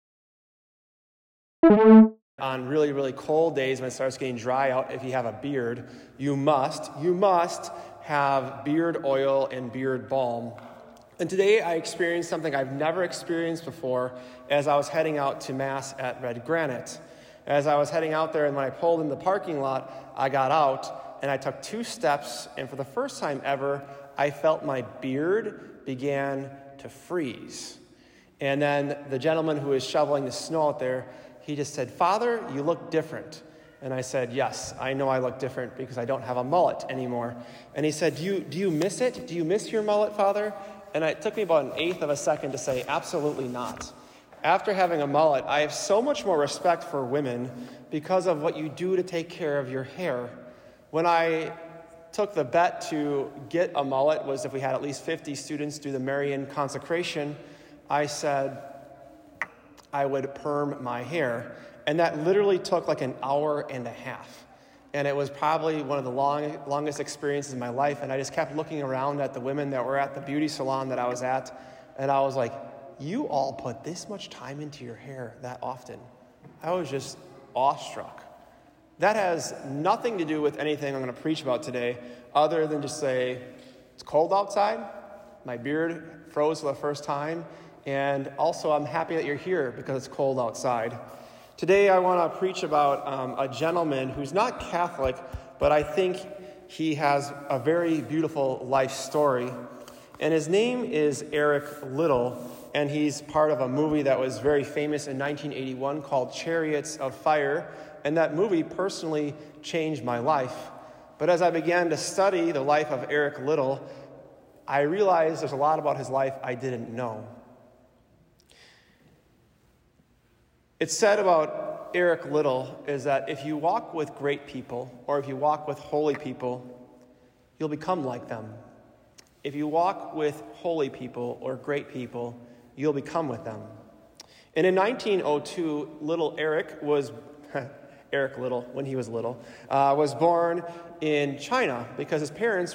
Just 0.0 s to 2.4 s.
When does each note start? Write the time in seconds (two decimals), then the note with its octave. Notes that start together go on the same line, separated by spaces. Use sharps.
1.63 E4
1.70 G#3
1.77 A3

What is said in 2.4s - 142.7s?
on really, really cold days when it starts getting dry out, if you have a beard, you must, you must have beard oil and beard balm and today I experienced something I've never experienced before as I was heading out to Mass at Redgranite. As I was heading out there, and when I pulled in the parking lot, I got out and I took two steps, and for the first time ever, I felt my beard began to freeze. And then the gentleman who was shoveling the snow out there, he just said, Father, you look different. And I said, Yes, I know I look different because I don't have a mullet anymore. And he said, Do you, do you miss it? Do you miss your mullet, Father? And it took me about an eighth of a second to say, absolutely not. After having a mullet, I have so much more respect for women because of what you do to take care of your hair. When I took the bet to get a mullet was if we had at least 50 students do the Marian consecration, I said I would perm my hair. And that literally took like an hour and a half. And it was probably one of the long, longest experiences in my life. And I just kept looking around at the women that were at the beauty salon that I was at. And I was like, you all put this much time into your hair that often. I was just awestruck. That has nothing to do with anything I'm going to preach about today, other than just say, it's cold outside. My beard froze for the first time. And also, I'm happy that you're here because it's cold outside. Today, I want to preach about um, a gentleman who's not Catholic, but I think he has a very beautiful life story. And his name is Eric Liddell, and he's part of a movie that was very famous in 1981 called Chariots of Fire. And that movie personally changed my life. But as I began to study the life of Eric Liddell, I realized there's a lot about his life I didn't know. It's said about Eric Liddell is that if you walk with great people or if you walk with holy people, you'll become like them. If you walk with holy people or great people, you'll become with them. And in 1902, little Eric was Eric Liddell, when he was little, uh, was born in China because his parents